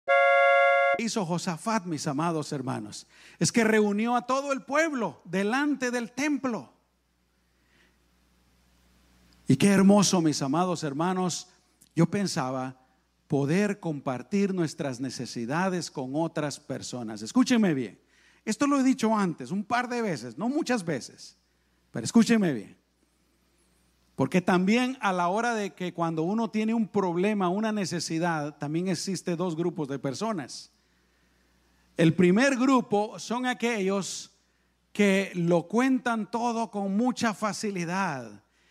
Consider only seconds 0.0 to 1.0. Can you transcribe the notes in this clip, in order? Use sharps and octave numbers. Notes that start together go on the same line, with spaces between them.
C#5 F5